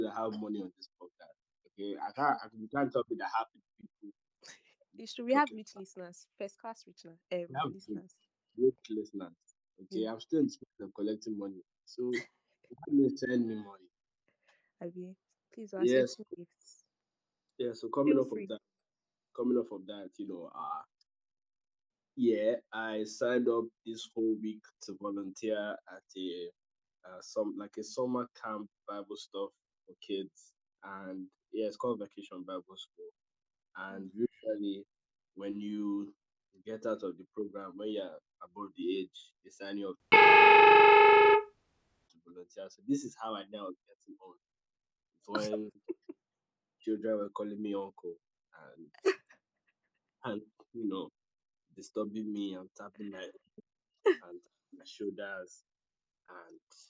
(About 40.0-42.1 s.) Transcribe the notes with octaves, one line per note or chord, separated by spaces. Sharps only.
G#4 A4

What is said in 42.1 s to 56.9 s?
to volunteer. So this is how I now getting old. It's when children were calling me uncle, and and you know disturbing me and tapping my and my shoulders and